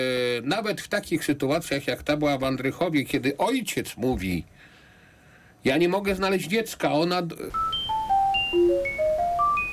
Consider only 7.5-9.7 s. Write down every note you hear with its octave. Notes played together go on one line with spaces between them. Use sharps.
E6
G7
A5
G5
F7
F4
C#5
C#7
D#5
F5
D6
D#7